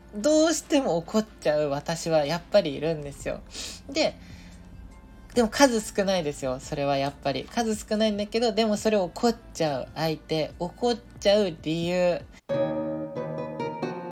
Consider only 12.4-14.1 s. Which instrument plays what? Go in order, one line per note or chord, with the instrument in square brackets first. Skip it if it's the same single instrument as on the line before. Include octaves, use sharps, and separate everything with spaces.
[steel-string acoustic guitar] D#2 D#3 C#5
D#2 D#3 B4
B4
A#4
F3 F#4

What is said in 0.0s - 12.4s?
どうしても怒っちゃう私はやっぱりいるんですよ。で、でも数少ないですよ。それはやっぱり。数少ないんだけど、でもそれを怒っちゃう相手、怒っちゃう理由。